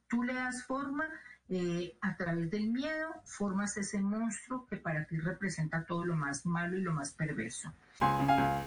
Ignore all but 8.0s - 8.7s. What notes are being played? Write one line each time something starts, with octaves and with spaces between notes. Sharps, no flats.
C#2 G#5 C6
C#3
F5 G#5
C#2